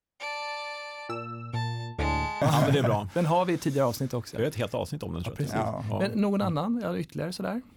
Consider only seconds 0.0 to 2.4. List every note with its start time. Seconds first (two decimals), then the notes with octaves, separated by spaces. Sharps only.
0.20 D5 A5
1.09 A#2 E6
1.53 A#2 A5
1.98 D2 A2 D3 G#3 A5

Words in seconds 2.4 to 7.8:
Ja, men det är bra. Den har vi i tidigare avsnitt också. Vi har ett helt avsnitt om den tror jag. precis. Ja. Ja. Men någon annan, ytterligare sådär?